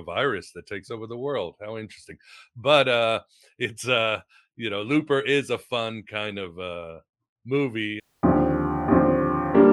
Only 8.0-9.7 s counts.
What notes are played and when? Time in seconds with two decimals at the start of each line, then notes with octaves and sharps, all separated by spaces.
8.23 D#2 D3 F3 C4
8.88 D#2 D3 F3 C4
9.54 G3 A#3 D4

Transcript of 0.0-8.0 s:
virus that takes over the world how interesting but uh it's uh you know looper is a fun kind of uh movie